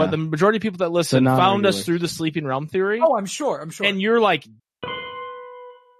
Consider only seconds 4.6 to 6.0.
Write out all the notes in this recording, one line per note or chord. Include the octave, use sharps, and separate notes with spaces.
B4 C6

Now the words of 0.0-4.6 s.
but the majority of people that listen The found us non-regulars. through the Sleeping Realm theory. Oh, I'm sure. I'm sure. and you're like,